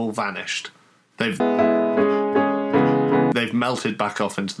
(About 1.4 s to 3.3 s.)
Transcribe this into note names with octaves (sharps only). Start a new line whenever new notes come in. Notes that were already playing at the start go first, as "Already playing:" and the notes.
Already playing: G#3 B3 E4
G#3 B3 E4
G#3 C#4 G#4
G#3 C#4 G#4
C#3 E3 G#3 B3
C#3 E3 G#3 B3